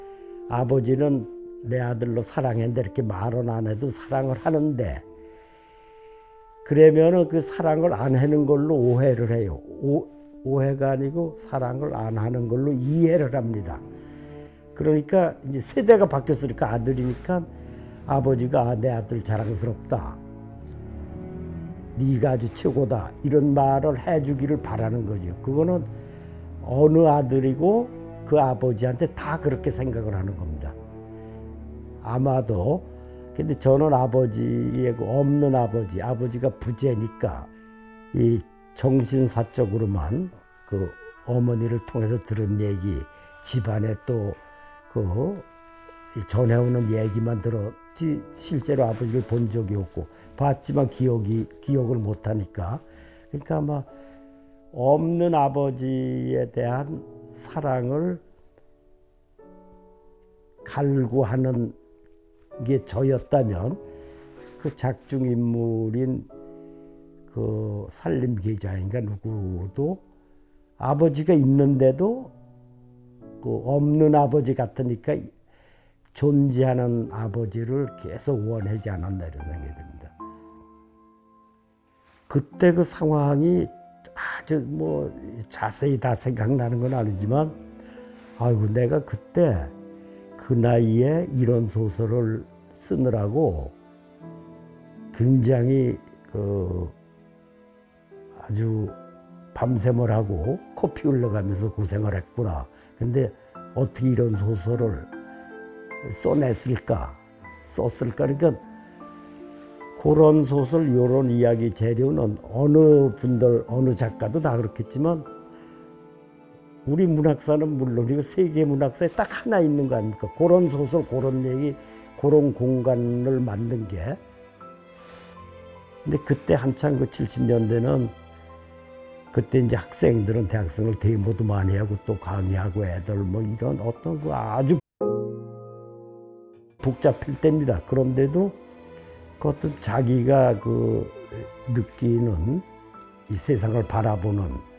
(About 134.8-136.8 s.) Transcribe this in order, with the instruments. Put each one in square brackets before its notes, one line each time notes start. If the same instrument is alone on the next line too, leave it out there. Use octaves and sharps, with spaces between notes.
[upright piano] A#2 G#3 G#4 C5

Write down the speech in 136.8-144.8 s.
복잡할 때입니다. 그런데도 그 어떤 자기가 그 느끼는 이 세상을 바라보는